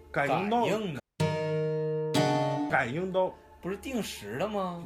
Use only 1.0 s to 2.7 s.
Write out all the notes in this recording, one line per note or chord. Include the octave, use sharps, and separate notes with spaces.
D#3 A#4
C#3 D4 D#5 F#5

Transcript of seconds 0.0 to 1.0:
感应到感应的。